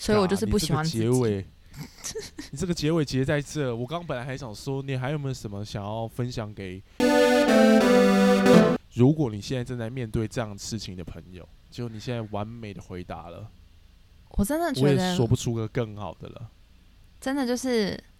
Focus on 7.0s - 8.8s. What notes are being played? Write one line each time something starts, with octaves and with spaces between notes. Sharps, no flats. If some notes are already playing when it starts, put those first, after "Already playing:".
Already playing: B3 D4
A3 C4
G3 B3
G3 B3
F3 A3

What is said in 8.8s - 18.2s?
如果你现在正在面对这样事情的朋友？就你现在完美的回答了，我真的我觉得也说不出个更好的了。真的就是，